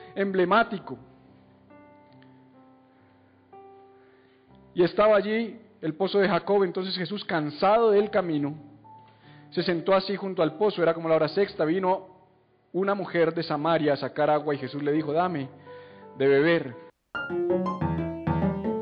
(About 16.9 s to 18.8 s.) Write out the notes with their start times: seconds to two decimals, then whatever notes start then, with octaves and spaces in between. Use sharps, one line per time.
17.15 F6
17.30 F3
17.50 F#3
17.66 C6
17.81 E2
17.98 E4
18.27 E2
18.42 G3
18.64 A3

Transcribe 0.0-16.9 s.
emblemático. Y estaba allí el pozo de Jacob, entonces Jesús, cansado del camino, se sentó así junto al pozo, era como la hora sexta, vino una mujer de Samaria a sacar agua y Jesús le dijo, dame de beber.